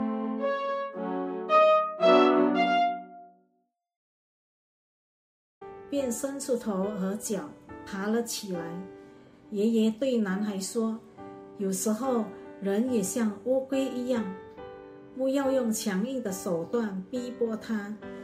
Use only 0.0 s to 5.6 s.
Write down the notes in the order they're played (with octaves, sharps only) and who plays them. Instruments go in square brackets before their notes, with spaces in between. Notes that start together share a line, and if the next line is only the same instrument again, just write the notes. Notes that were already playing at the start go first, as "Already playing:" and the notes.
Already playing: [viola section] A3 C4
C#5
F#3 A3 C#4
D#5
F#3 B3 D4 E5
F5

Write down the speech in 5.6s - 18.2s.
便伸出头和脚爬了起来。爷爷对男孩说：“有时候人也像乌龟一样，不要用强硬的手段逼迫他。”